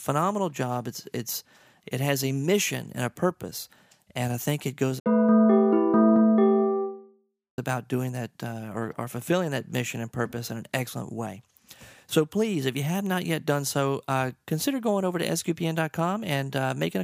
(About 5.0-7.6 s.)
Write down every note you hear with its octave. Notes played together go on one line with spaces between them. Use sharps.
A3 B4
A3
G4
E4
A3
A3
G4